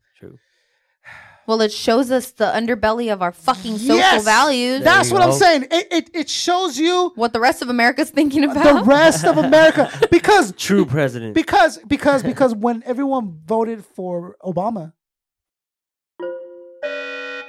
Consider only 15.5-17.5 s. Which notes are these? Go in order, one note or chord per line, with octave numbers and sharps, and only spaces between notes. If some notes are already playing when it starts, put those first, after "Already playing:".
F4 C5
C#4 B4 D5 D#5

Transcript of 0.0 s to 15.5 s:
True. Well, it shows us the underbelly of our fucking social Yes! values. That's you what I'm saying. It, it it shows you what the rest of America's thinking about. the rest of America because True president. because because because when everyone voted for Obama,